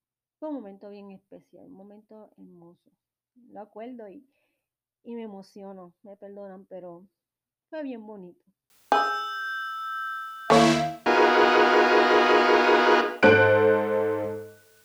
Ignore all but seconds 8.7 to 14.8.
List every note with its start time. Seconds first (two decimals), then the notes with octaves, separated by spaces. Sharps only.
8.92 G#4 E6 G6
10.50 D#2 A3 E4 C#5 F5
11.06 B3 D#4 F4 F#4 G#4 A#4
13.23 G#2 A4 C5 F#6 D7